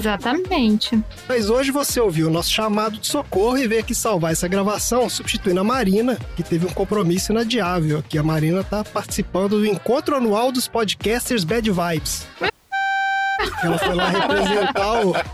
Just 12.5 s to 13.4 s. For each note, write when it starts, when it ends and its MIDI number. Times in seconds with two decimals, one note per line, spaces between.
12.72 13.35 79